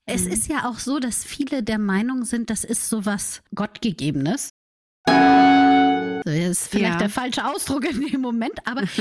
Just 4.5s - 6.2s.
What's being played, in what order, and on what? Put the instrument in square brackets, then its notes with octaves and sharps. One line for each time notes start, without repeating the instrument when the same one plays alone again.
[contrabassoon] F#2 [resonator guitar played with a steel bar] A2 A3 [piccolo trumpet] F#5 [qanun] G#5